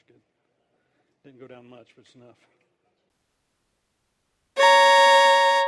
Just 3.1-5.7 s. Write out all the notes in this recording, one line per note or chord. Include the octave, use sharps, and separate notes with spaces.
C#5 A#5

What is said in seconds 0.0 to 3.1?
good. Didn't go down much, but it's enough.